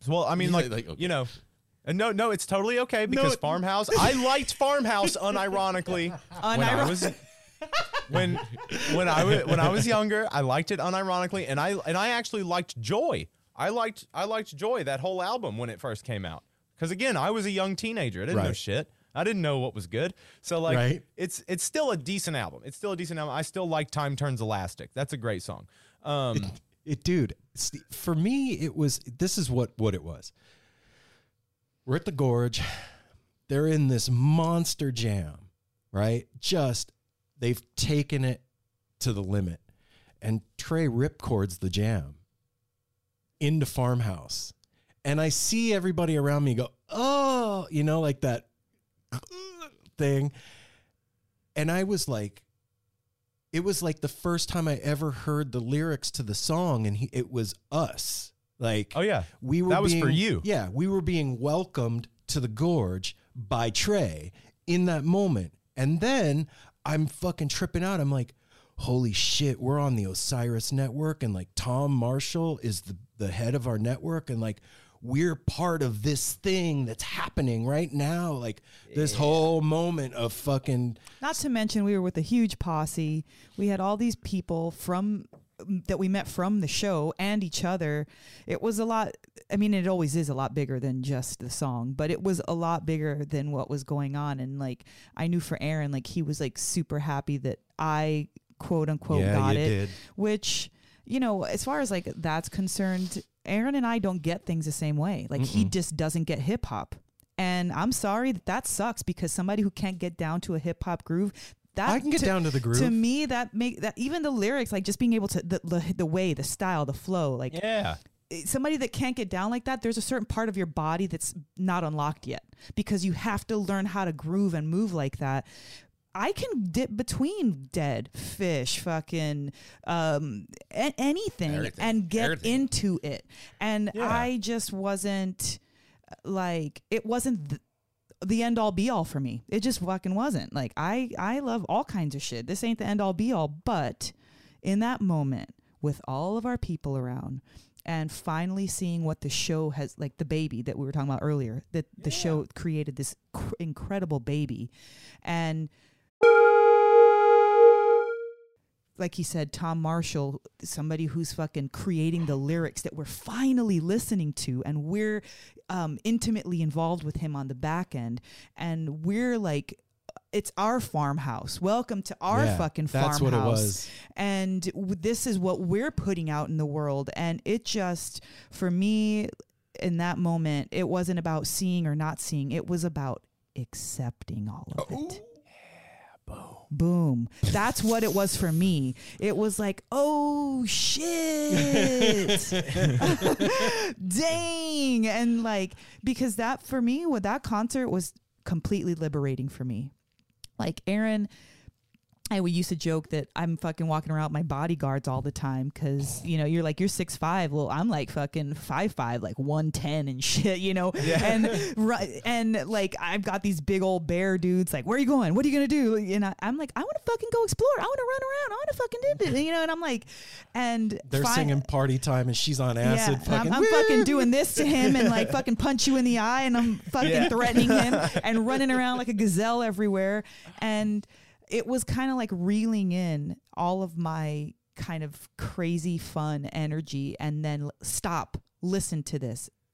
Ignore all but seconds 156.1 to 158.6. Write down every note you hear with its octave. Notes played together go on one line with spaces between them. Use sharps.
G#4 A#4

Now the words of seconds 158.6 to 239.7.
like he said, Tom Marshall, somebody who's fucking creating the lyrics that we're finally listening to, and we're um, intimately involved with him on the back end, and we're like. It's our farmhouse. Welcome to our Yeah, fucking that's farmhouse. what it was. And w- this is what we're putting out in the world. And it just, for me, in that moment, it wasn't about seeing or not seeing. It was about accepting all of it. Boom. Boom. That's what it was for me. It was like, oh shit. Dang. And like, because that for me, with that concert was completely liberating for me. Like, Aaron. I we used to joke that I'm fucking walking around with my bodyguards all the time because you know you're like you're six five. Well, I'm like fucking five five, like one ten and shit, you know. And right and like I've got these big old bear dudes. Like, where are you going? What are you gonna do? And I, I'm like, I want to fucking go explore. I want to run around. I want to fucking do this, you know. And I'm like, and They're fi- singing party time and she's on acid. yeah, fucking, I'm, I'm fucking doing this to him and like fucking punch you in the eye and I'm fucking Yeah. threatening him and running around like a gazelle everywhere. And it was kind of like reeling in all of my kind of crazy fun energy and then stop, listen to this,